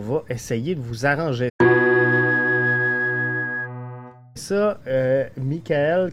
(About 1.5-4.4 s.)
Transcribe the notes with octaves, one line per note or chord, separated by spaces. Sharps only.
B2 D#4 F4 F#4 G#6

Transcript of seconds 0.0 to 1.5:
va essayer de vous arranger